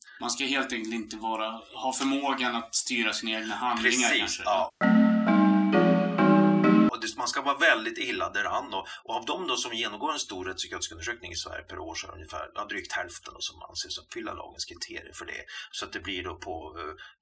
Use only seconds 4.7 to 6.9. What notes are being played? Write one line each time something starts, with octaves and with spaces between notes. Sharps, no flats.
F#3 A3 C4
G3 B3 D#4
F3 G#3 C4 F4 G#4
E3 G3 B3 D#4 F#4
F#3 A3 C4 D#4 G4